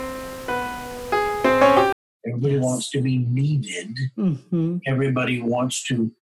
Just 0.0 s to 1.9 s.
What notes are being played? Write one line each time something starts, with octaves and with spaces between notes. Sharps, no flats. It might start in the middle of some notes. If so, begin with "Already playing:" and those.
Already playing: C4 C5
B3 B4
G#4
C4 C5
C#4 C#5
G4 G5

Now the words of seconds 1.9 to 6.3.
everybody Yes. wants to be needed, hmm everybody wants to